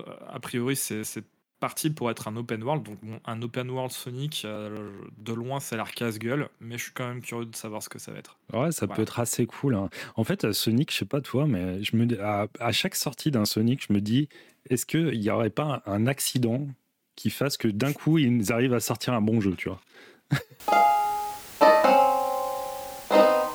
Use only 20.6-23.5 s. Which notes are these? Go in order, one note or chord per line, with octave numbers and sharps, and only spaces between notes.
G#4 F5
A3 E4 D5 D#5
C4 C#4 F#5
B3 C4 D#4 B4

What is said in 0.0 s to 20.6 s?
a priori, c'est parti pour être un open world. Donc, un open world Sonic, euh, de loin, ça a l'air casse-gueule, mais je suis quand même curieux de savoir ce que ça va être. Ouais, ça peut être assez cool. Hein. En fait, Sonic, je sais pas toi, mais je me, à, à chaque sortie d'un Sonic, je me dis, est-ce qu'il n'y aurait pas un accident qui fasse que d'un coup, ils arrivent à sortir un bon jeu, tu vois?